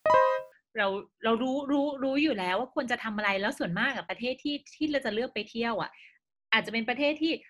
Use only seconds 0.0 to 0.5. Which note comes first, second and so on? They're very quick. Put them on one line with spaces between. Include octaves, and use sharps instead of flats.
D#5 B5 C5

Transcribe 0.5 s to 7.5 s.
เราเรารู้รู้รู้อยู่แล้วว่าควรจะทำอะไรแล้วส่วนมากอะประเทศที่ที่เราจะเลือกไปเที่ยวอะอาจจะเป็นประเทศที่